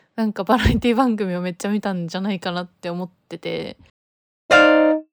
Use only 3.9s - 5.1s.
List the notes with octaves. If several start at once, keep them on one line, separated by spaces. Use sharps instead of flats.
D#4 C5 D5 F5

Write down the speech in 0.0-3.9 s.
なんかバラエティ番組をめっちゃ見たんじゃないかなって思ってて。